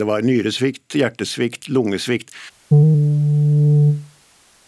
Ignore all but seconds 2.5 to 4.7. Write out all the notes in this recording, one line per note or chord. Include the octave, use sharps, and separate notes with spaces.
D3
D#3
D3